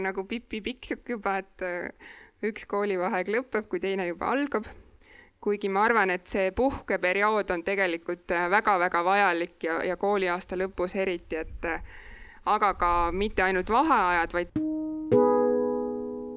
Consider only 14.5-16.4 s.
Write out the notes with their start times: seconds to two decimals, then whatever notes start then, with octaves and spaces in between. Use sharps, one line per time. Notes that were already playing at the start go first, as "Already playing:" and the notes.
14.56 D#4
15.12 B3 G#4 B4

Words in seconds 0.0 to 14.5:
nagu Pipi Pikksuk juba, et üks koolivaheaeg lõpeb, kui teine juba algab kuigi ma arvan, et see puhkeperiood on tegelikult väga-väga vajalik ja, ja kooliaasta lõpus eriti, et aga ka mitte ainult vaheajad, vaid